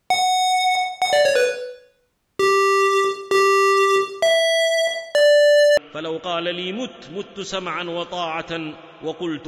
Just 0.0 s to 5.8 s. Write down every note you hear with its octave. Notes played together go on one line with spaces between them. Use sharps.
F#5
F#5
D5
C#5
B4
G4
G4
E5
D5